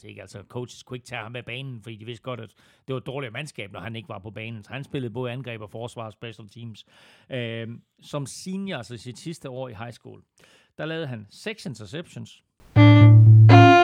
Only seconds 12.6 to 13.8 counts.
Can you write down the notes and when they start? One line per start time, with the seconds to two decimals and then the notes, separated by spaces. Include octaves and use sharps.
12.76 A2 D4
13.01 A2
13.26 A2
13.49 C#4 F4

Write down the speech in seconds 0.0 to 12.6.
Ikke? Altså, coaches kunne ikke tage ham af banen, fordi de vidste godt, at det var et dårligt mandskab, når han ikke var på banen. Så han spillede både angreb og forsvar og special teams. Øh, som senior, altså sit sidste år i high school, der lavede han seks interceptions,